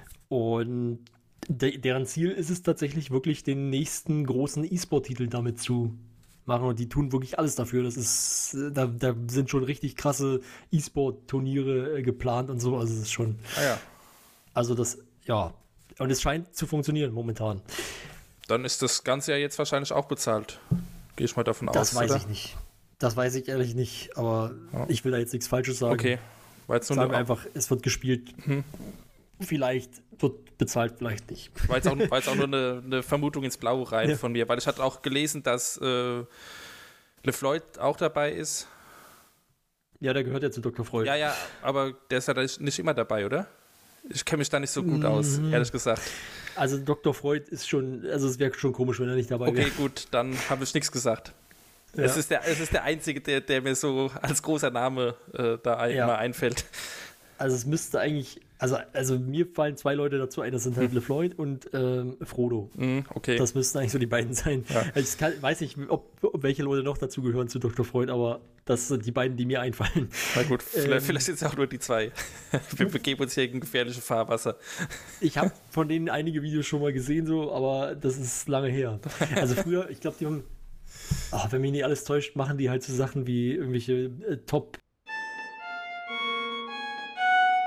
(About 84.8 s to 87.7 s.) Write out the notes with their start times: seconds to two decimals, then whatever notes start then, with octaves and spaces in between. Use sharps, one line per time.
85.07 A5
85.61 F5
86.08 A#3 C#6
86.68 G#5
87.17 F#5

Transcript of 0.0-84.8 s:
Und de deren Ziel ist es tatsächlich wirklich, den nächsten großen E-Sport-Titel damit zu machen. Und die tun wirklich alles dafür. Das ist, da, da sind schon richtig krasse E-Sport-Turniere äh, geplant und so. Also es ist schon, Ah ja. also das, ja. Und es scheint zu funktionieren momentan. Dann ist das Ganze ja jetzt wahrscheinlich auch bezahlt. Gehe ich mal davon Das aus. weiß oder? ich nicht. Das weiß ich ehrlich nicht, aber ich will da jetzt nichts Falsches sagen. Okay. Jetzt, nur Sagen wir eine, einfach, es wird gespielt. Vielleicht wird bezahlt, vielleicht nicht. war jetzt auch, war jetzt auch nur eine, eine Vermutung ins Blaue rein Ja. von mir, weil ich hatte auch gelesen, dass äh, LeFloid auch dabei ist. Ja, der gehört ja zu Dr. Freud. Ja, ja, aber der ist ja nicht immer dabei, oder? Ich kenne mich da nicht so gut aus, Mhm. ehrlich gesagt. Also Dr. Freud ist schon, also es wäre schon komisch, wenn er nicht dabei Okay, wäre. gut, dann habe ich nichts gesagt. Ja. Es, ist der, es ist der einzige, der, der mir so als großer Name äh, da Ja. immer einfällt. Also es müsste eigentlich, also, also mir fallen zwei Leute dazu ein, das sind halt LeFloid und ähm, Frodo. Hm, okay. Das müssten eigentlich so die beiden sein. Ja. Also ich kann, weiß nicht, ob, ob welche Leute noch dazu gehören zu Dr. Freud, aber das sind die beiden, die mir einfallen. Na gut, Ähm. vielleicht, vielleicht sind es auch nur die zwei. Wir begeben uns hier in gefährliche Fahrwasser. Ich habe von denen einige Videos schon mal gesehen, so, aber das ist lange her. Also früher, ich glaube, die haben, ach, wenn mich nicht alles täuscht, machen die halt so Sachen wie irgendwelche äh, Top